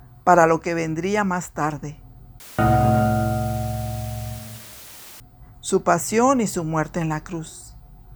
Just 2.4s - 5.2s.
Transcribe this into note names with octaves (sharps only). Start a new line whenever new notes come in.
C2 A2 D#5 F#5 F6